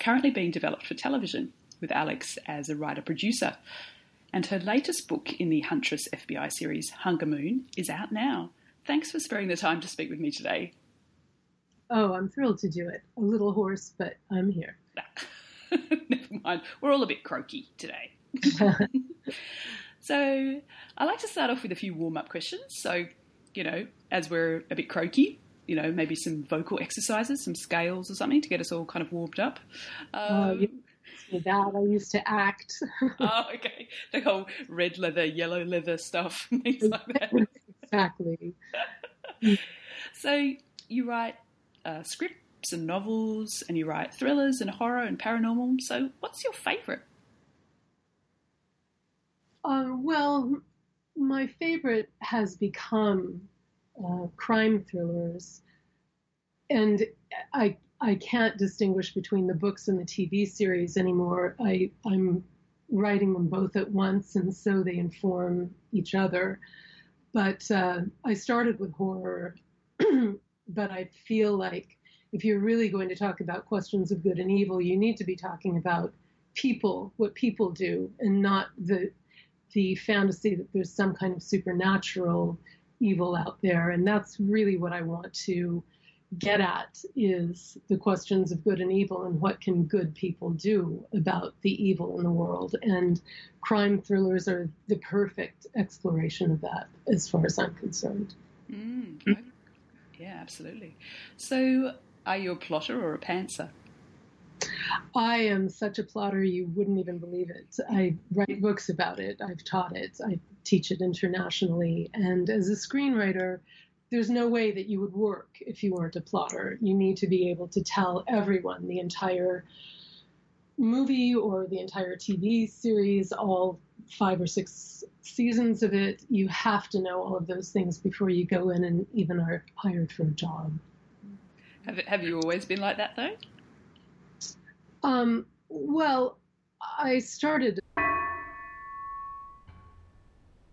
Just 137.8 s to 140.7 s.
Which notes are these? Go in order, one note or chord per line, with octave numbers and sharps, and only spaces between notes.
C#6 A6 B6 D#7